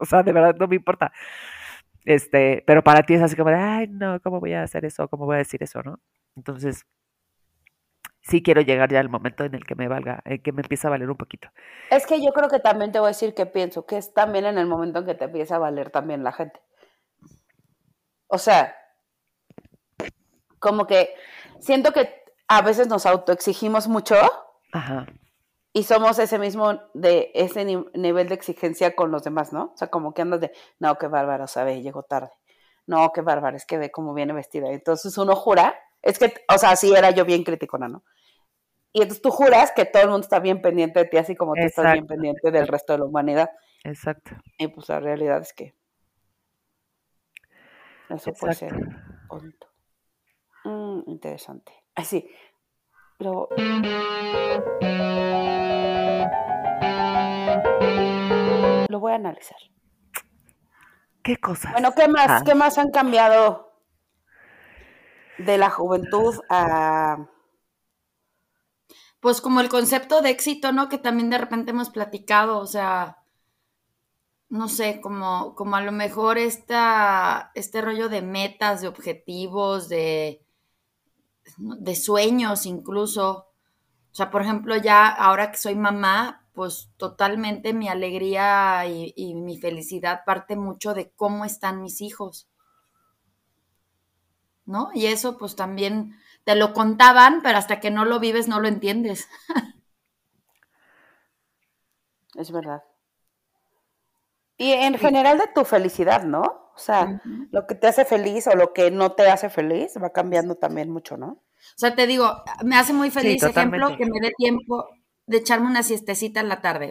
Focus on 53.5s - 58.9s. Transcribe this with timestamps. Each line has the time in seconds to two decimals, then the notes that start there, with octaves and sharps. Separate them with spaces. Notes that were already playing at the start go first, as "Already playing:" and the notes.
Already playing: A#4 C5
53.58 A3
53.84 G#3
54.34 A#4 C5
54.50 B4 C#5
54.66 A#4 C5
54.83 F#3 C5 D5
54.99 C#5 D#5
55.16 C#5 D#5
55.32 F#5 G#5
55.45 F5 G5
55.57 E5 F#5
55.70 D#5 F5
55.82 D5 E5
55.95 E5 F#5
56.06 D5 E5
56.19 F#5 G#5
56.32 G5 A5
56.48 F#5 G#5
56.64 F5 G5
56.81 G3 F#5 G#5
56.98 G5 A5
57.14 F#5 G#5
57.47 D#5 F5
57.65 A#4 C5
57.81 G3 A4 B4
57.97 G4
58.30 G#4 A#4
58.47 A4 B4
58.63 B4 C#5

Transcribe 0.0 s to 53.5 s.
O sea, de verdad no me importa. Este, pero para ti es así como de, ay, no, ¿cómo voy a hacer eso? ¿Cómo voy a decir eso, no? Entonces, sí quiero llegar ya al momento en el que me valga, en que me empieza a valer un poquito. Es que yo creo que también te voy a decir que pienso, que es también en el momento en que te empieza a valer también la gente. O sea, como que siento que a veces nos autoexigimos mucho y somos ese mismo, de ese nivel de exigencia con los demás, ¿no? O sea, como que andas de, no, qué bárbaro, sabe, llegó tarde. No, qué bárbaro, es que ve cómo viene vestida. Entonces uno jura, es que, o sea, sí era yo bien criticona, ¿no? Y entonces tú juras que todo el mundo está bien pendiente de ti, así como tú estás bien pendiente del resto de la humanidad. Exacto. Y pues la realidad es que eso puede ser bonito. Mm, interesante. Así, lo,